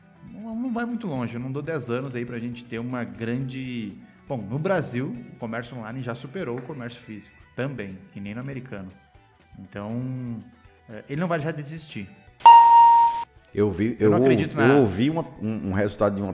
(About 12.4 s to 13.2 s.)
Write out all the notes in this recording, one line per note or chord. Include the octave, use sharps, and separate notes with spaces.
A#5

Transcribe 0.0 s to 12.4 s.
não, não vai muito longe. Eu não dou 10 anos aí pra gente ter uma grande. Bom, no Brasil, o comércio online já superou o comércio físico. Também, que nem no americano. Então, é, ele não vai já desistir.